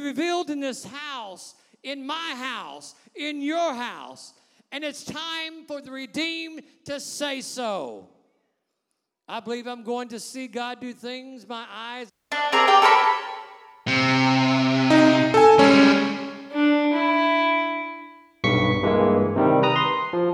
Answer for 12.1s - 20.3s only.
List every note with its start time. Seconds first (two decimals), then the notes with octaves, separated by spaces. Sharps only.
12.32 D4
12.52 C4 G#4 A#4 D5
12.67 G4 D5 G5
12.82 A4 A#4 C#5 B5
13.88 C3
14.90 D#4
15.34 A4 G#5
15.59 G3 G#3 C#4
16.52 D4
16.93 E4
18.44 B1 G2 C#6 B6 C#7
18.83 G2 E3 G#3 A#3
19.36 C3 D#3 G3
19.63 B4 A#5 D#6
19.76 C6
20.13 F3